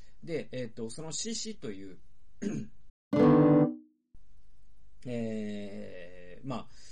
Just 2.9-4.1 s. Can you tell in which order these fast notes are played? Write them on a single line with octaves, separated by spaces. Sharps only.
D4 D3 B3 D#3